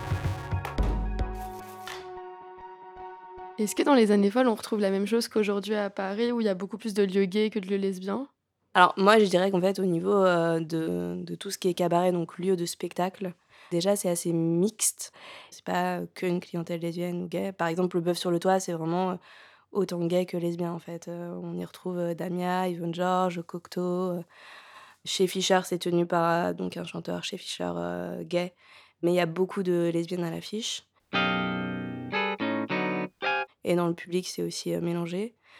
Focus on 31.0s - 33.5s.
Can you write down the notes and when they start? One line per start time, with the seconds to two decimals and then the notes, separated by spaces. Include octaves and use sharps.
31.13 B1 F#2 G4 A4 D#5 F5
32.12 G3 G#4 A4 B4
32.40 A2 C#4 D#4
32.70 D3 F#3 B3 D#4
33.22 G4 C5 D#5 F5 G#5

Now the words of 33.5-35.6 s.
Et dans le public, c'est aussi mélangé